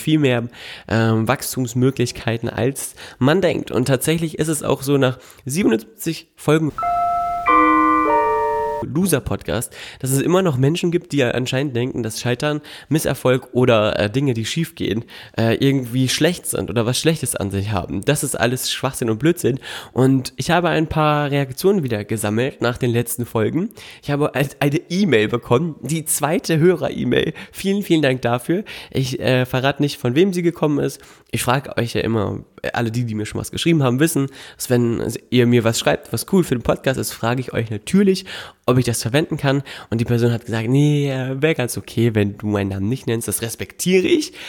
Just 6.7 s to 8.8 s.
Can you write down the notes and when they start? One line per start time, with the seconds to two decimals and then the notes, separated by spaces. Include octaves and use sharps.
6.78 F5 E6
7.46 D#4 B4 C6 D6 B6 D7
8.05 A4 D5 A#5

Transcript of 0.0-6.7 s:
viel mehr ähm, Wachstumsmöglichkeiten, als man denkt. Und tatsächlich ist es auch so nach 77 Folgen